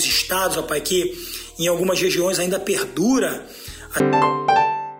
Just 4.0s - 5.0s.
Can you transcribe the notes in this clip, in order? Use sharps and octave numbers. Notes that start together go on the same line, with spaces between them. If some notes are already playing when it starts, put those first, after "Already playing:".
Already playing: D3 G3 C4
A5
C6
G5
A5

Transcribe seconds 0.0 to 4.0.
estados, ó Pai, que em algumas regiões ainda perdura a